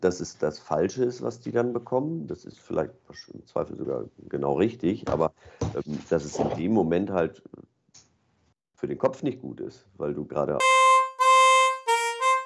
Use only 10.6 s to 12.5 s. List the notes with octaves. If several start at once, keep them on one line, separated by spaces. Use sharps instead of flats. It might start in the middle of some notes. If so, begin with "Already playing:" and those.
Already playing: C5
C5
A#4
C5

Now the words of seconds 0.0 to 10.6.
dass es das Falsche ist, was die dann bekommen. Das ist vielleicht im Zweifel sogar genau richtig, aber ähm, dass es in dem Moment halt für den Kopf nicht gut ist, weil du gerade